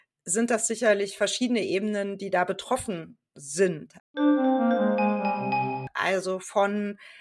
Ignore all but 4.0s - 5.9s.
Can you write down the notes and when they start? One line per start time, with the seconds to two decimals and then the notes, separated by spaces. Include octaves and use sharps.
4.17 D4 C5
4.37 C4
4.44 C5
4.57 A#3
4.71 C5
4.78 G#3
4.98 G#3 G#5
5.18 G3
5.25 G#5
5.39 C3
5.52 G#5
5.59 C3